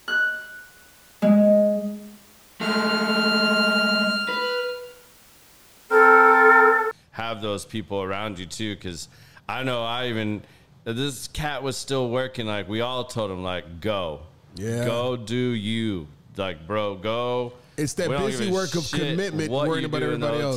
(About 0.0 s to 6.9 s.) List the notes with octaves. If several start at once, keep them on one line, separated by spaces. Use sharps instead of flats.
F#6
G#3
G#3 A3 F6
B4
C4 A4 A#4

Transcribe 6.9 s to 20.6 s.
have those people around you too. Because I know I even this cat was still working. Like we all told him, like go, Yeah. go do you. Like bro, go. It's that We busy work of commitment, worrying you about do in the everybody else.